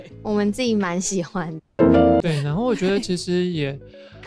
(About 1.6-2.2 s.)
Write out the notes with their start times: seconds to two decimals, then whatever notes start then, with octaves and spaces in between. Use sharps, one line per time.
1.79 F2 E3 A#3 E4 A4 C5
1.94 D5 F5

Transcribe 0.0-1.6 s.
我们自己蛮喜欢的。